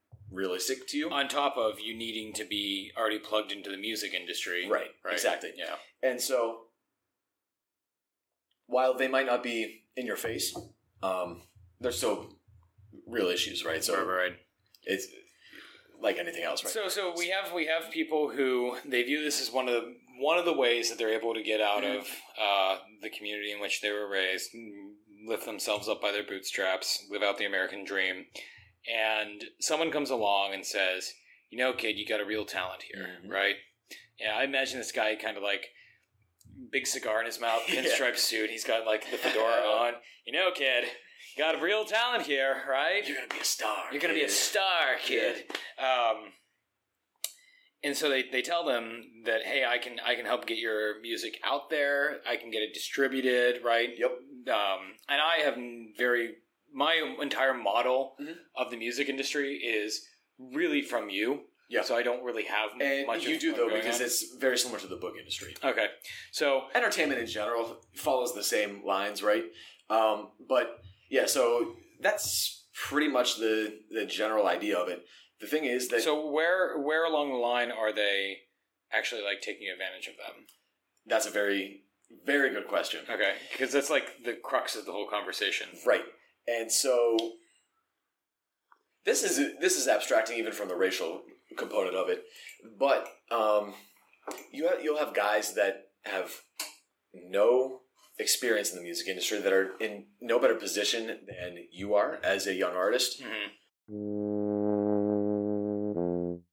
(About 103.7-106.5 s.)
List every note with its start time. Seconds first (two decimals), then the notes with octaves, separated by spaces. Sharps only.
103.90 G#2
105.94 F2